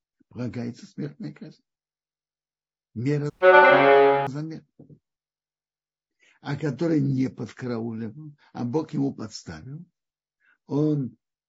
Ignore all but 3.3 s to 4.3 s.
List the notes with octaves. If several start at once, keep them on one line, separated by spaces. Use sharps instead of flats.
F#3
D4
C4
C#3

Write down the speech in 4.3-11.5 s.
за меру. А который не подкараулил, а Бог ему подставил, он